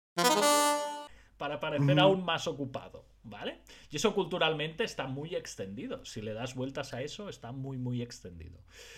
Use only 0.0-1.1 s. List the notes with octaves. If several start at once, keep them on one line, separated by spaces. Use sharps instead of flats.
F3
B3
D#4
G#3
D4